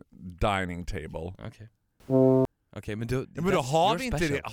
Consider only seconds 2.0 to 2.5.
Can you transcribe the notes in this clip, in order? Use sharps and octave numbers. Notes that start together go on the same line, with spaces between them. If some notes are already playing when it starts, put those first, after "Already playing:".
C3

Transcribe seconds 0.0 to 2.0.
dining table. Okej.